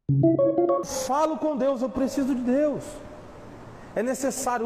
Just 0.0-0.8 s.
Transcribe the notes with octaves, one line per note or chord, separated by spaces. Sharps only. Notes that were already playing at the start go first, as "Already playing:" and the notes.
C#3
E4
C#5
F4
C#5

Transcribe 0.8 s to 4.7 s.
falo com Deus, eu preciso de Deus. É necessário,